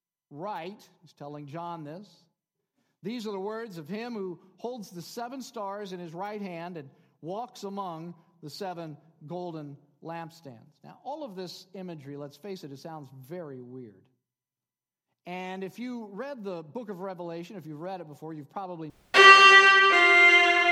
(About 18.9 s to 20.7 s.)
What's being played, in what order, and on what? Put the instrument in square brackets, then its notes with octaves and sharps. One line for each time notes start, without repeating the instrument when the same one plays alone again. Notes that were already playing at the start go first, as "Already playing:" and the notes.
[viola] G4
F4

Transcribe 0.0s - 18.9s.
Write, he's telling John this, these are the words of him who holds the seven stars in his right hand and walks among the seven golden lampstands. Now, all of this imagery, let's face it, it sounds very weird. And if you read the book of Revelation, if you've read it before, you've probably